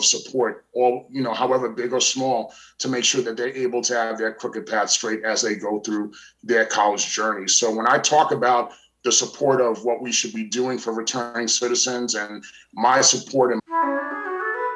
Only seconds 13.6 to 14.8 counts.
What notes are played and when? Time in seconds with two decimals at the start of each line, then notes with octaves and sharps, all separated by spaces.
13.68 E4
13.82 C#4
13.96 D4
14.11 G#4
14.25 F#4
14.40 A4
14.54 B4